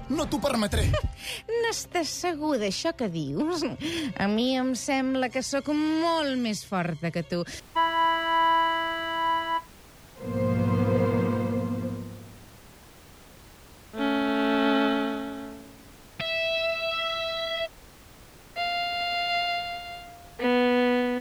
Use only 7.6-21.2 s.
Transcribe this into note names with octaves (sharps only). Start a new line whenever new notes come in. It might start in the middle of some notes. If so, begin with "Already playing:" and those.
E4 B5
B1 G#2 F3 A#3 B3 C5
A3 C#4
E5
F5
B3